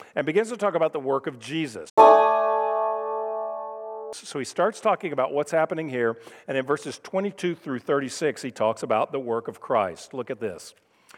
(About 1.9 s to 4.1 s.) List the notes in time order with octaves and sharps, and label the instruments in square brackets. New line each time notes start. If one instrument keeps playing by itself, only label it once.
[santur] A3 D5 G#5 D#6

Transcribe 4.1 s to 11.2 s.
So he starts talking about what's happening here. And in verses 22 through 36, he talks about the work of Christ. Look at this.